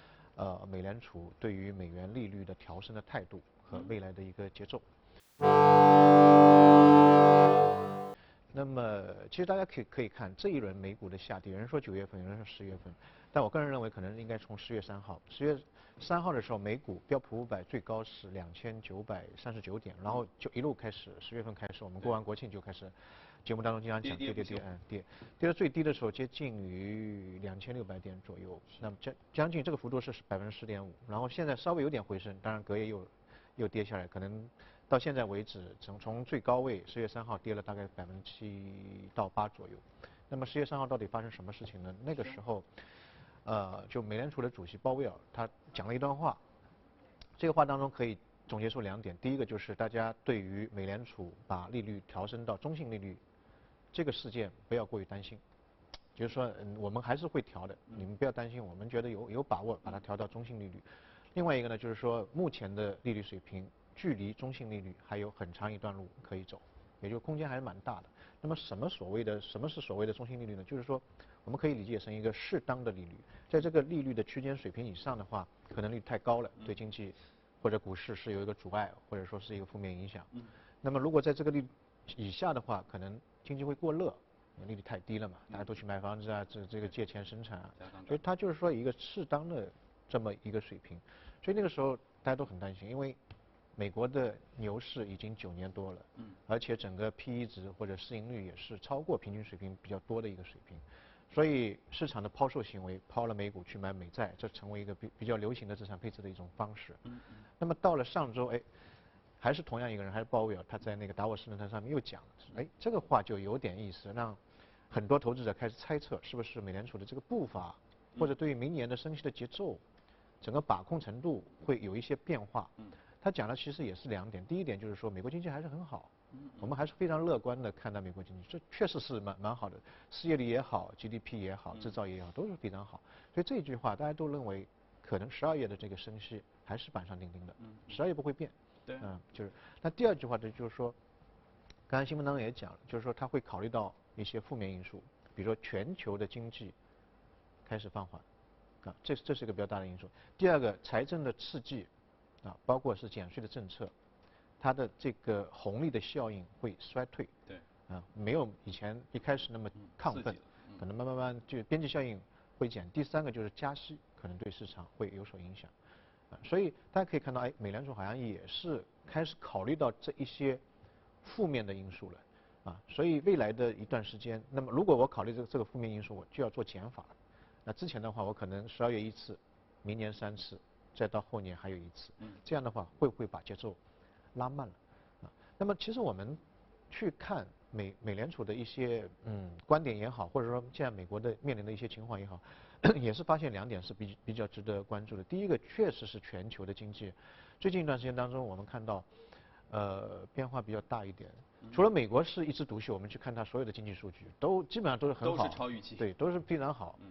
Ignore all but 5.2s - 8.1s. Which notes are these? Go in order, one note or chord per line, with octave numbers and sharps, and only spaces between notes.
G2 D3